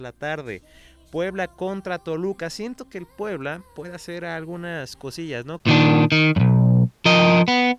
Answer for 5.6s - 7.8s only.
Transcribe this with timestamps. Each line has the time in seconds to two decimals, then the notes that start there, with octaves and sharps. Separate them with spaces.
5.66 A#2 D#3 D4
6.12 D#3
6.36 B1 F#2
7.05 F3 A#4 D#5
7.48 B3